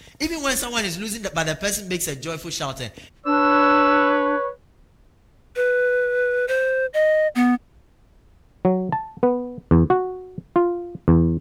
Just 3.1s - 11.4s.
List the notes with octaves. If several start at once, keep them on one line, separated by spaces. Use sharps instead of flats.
D4 B4 C#5 E6
B4
C5
D#5
B3
F#3
A5
B3
E2
F#4
F4
E2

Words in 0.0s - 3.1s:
Even when someone is losing, but the person makes a joyful shout, eh,